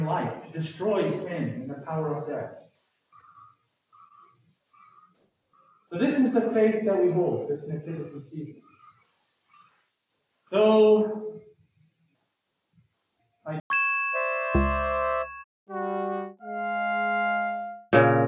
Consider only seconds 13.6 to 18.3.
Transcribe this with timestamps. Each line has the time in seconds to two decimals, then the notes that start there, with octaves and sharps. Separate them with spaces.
13.70 C#6 G#6 E7
14.14 C5 D5 E5
14.55 C#2
15.70 G3 F#4
16.42 G#3 F5
17.93 A#2 C#3 A#4